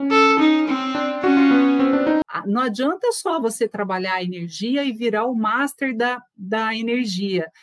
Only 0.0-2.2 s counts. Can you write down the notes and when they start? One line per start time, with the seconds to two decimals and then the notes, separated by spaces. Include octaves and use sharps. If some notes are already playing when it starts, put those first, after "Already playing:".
Already playing: C#4
0.11 A4
0.39 D#4
0.68 C4
0.95 D4
1.23 C#4 F#4
1.37 F4
1.51 B3
1.79 C4
1.93 D4
2.07 D#4